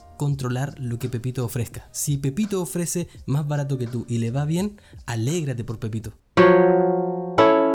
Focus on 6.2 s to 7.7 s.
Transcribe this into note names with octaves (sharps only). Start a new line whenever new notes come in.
F3 F#3 C#5
C#4 E4 A4 C#5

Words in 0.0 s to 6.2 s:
controlar lo que Pepito ofrezca. Si Pepito ofrece más barato que tú y le va bien, alégrate por Pepito.